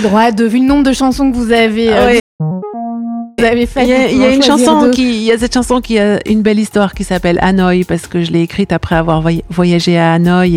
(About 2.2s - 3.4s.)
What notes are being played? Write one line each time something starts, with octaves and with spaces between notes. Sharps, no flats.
D#3
F#3
G#4
A#3